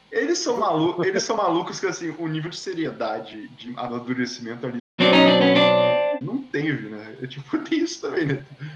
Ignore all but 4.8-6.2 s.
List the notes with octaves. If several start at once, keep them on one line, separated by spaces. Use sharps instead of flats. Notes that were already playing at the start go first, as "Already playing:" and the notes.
B1 B2 F#3 C4 D4
C#4 D#4
C4 D4
B3 C#4
C4 D4